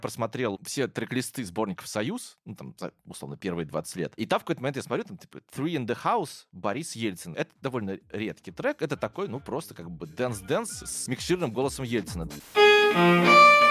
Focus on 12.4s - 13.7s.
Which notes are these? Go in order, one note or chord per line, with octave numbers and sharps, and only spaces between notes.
G#4
F3
D5